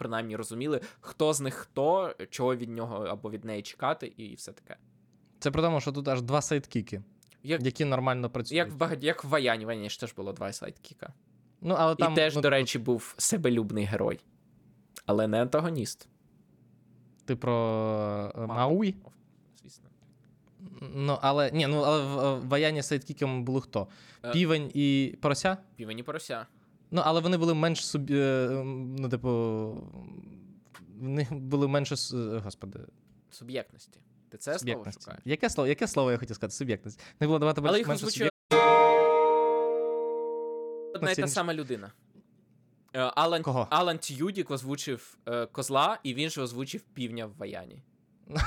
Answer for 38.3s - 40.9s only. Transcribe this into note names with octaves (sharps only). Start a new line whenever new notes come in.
A#3 D#4 G#4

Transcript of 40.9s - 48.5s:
одна і та ніж- сама людина. Е, Алан, Кого? Алан Тюдік озвучив е, козла, і він же озвучив півня в Ваяні.